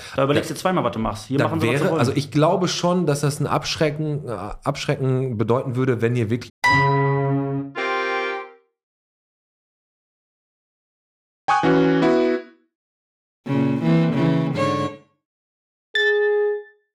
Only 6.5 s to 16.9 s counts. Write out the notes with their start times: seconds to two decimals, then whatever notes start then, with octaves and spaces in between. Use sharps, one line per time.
6.64 C#3 B5
7.76 C4 F4 G4 A#4
11.48 G5 G#5 C#6 D#6 F#6
11.63 E3 C#4 F#4
12.02 B3 E4 F#4
13.47 A#2 C#3
13.83 E3 A#3 C4
14.14 C#3 E3
14.55 G#2 D3 C#5
15.95 G#4 A6